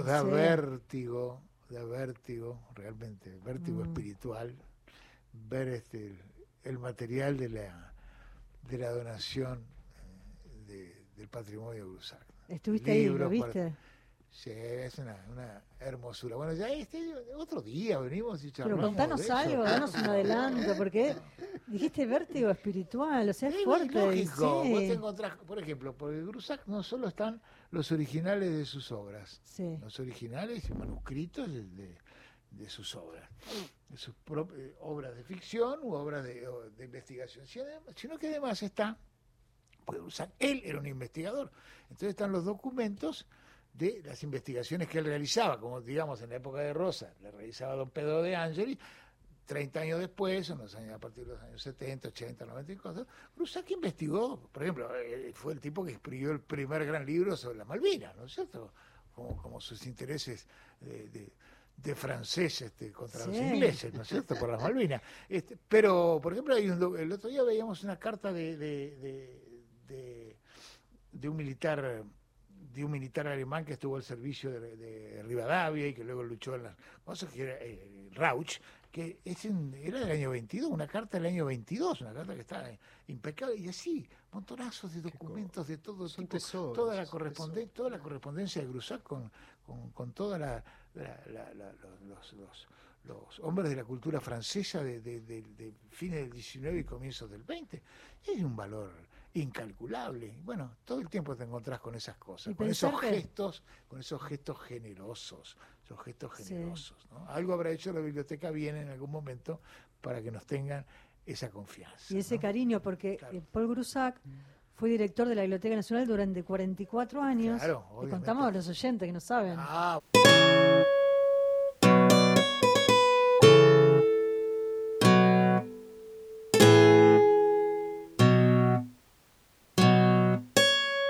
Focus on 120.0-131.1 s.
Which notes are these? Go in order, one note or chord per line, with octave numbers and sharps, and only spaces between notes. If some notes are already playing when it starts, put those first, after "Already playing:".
B4
C#3 E3 C#5
B2 F#3
D5
C#5
B4
C#5
B4
C#3 E3 A4
B2 F#3
A4
A2 E3 G#4
B2 F#3
B2 F#3
C#5